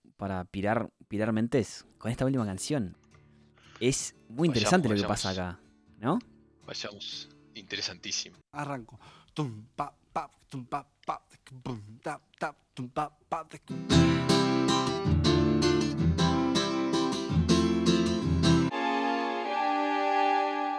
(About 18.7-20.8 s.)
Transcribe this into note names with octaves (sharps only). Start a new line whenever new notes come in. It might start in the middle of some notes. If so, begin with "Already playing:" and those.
Already playing: A#3 C#4 F4 G#4 A5
D4 G4 G#5